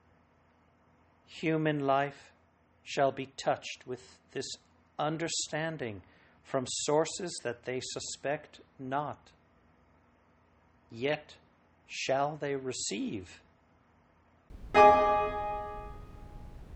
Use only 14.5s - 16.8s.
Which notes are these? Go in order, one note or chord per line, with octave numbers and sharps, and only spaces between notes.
G#4 D#5 G#5 D6